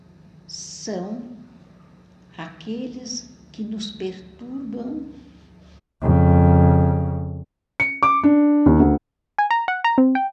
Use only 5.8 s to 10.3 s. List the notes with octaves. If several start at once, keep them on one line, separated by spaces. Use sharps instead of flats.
F2 C#3
C#7
D6
D4
D#2
D2
G#5
A#5
F#5
A#5
C4
G5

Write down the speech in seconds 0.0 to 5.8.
são aqueles que nos perturbam